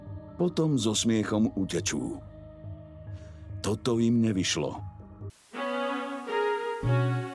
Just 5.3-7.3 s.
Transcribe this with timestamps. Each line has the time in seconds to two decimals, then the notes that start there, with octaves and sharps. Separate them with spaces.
5.53 B3 C#4
6.26 G#4 A#4
6.83 B2 C#4 D4 F#4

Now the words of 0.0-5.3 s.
Potom so smiechom utečú. Toto im nevyšlo.